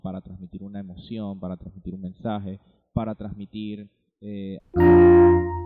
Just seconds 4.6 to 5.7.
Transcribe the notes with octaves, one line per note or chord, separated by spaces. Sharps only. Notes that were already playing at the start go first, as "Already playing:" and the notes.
F2 D4 F4 A#5